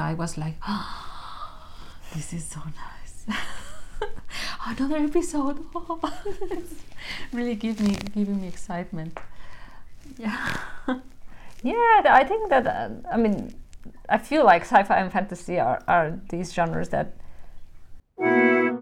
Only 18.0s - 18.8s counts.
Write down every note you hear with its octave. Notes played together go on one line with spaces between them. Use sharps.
B2 A#3 B3 E4 F#4 F#5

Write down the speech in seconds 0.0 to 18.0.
I was like, this is so nice. Another episode. really give me giving me excitement. Yeah. Yeah, I think that uh, I mean, I feel like sci-fi and fantasy are, are these genres that